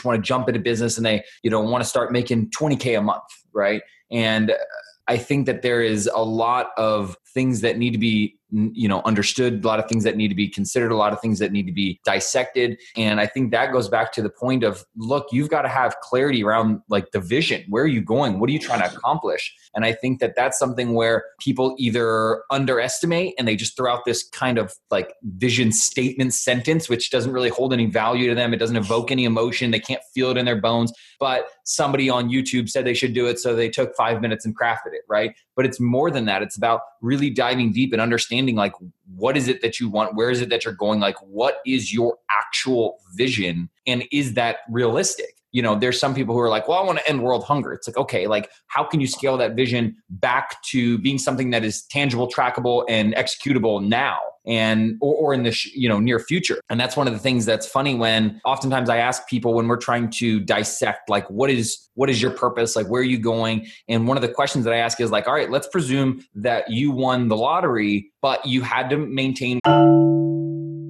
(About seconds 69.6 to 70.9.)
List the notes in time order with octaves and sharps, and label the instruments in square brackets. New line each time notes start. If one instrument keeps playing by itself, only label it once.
[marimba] D3 E4 F5 A5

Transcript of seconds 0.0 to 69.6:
want to jump into business and they you know want to start making 20k a month right? And I think that there is a lot of things that need to be you know understood a lot of things that need to be considered a lot of things that need to be dissected. And i think that goes back to the point of look you've got to have clarity around like the vision. Where are you going? What are you trying to accomplish? And i think that that's something where people either underestimate and they just throw out this kind of like vision statement sentence which doesn't really hold any value to them. It doesn't evoke any emotion. They can't feel it in their bones. But somebody on youtube said they should do it so they took five minutes and crafted it right but it's more than that. It's about really diving deep and understanding like what is it that you want? Where is it that you're going? Like what is your actual vision? And is that realistic you know there's some people who are like well i want to end world hunger. It's like okay like how can you scale that vision back to being something that is tangible trackable and executable now and or, or in the sh- you know near future? And that's one of the things that's funny when oftentimes i ask people when we're trying to dissect like what is what is your purpose? Like where are you going? And one of the questions that i ask is like all right let's presume that you won the lottery but you had to maintain